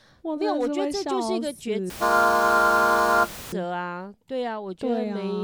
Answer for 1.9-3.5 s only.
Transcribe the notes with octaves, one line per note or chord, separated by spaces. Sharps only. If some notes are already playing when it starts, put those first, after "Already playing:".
G#3 A#3 F4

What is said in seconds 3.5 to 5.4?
择啊。对啊，我觉得没、